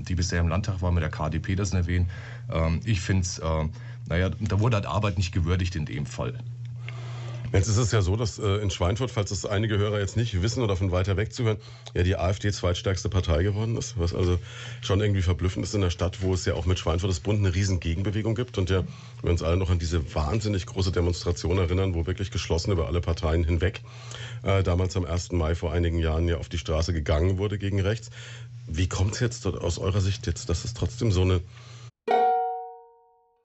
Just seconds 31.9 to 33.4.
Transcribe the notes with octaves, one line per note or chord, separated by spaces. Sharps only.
A#4 F#5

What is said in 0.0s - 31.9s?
die bisher im Landtag war, mit der KD Petersen erwähnt. Ähm, ich finde es, äh, naja, da wurde halt Arbeit nicht gewürdigt in dem Fall. Jetzt ist es ja so, dass äh, in Schweinfurt, falls das einige Hörer jetzt nicht wissen oder von weiter weg zuhören, ja die AfD zweitstärkste Partei geworden ist, was also schon irgendwie verblüffend ist in der Stadt, wo es ja auch mit Schweinfurt das Bund eine riesen Gegenbewegung gibt und ja wir uns alle noch an diese wahnsinnig große Demonstration erinnern, wo wirklich geschlossen über alle Parteien hinweg äh, damals am 1. Mai vor einigen Jahren ja auf die Straße gegangen wurde gegen rechts. Wie kommt es jetzt aus eurer Sicht jetzt, dass es trotzdem so eine